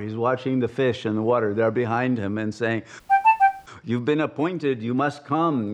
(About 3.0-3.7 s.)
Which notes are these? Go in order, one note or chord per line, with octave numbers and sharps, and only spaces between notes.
G5
A5
G5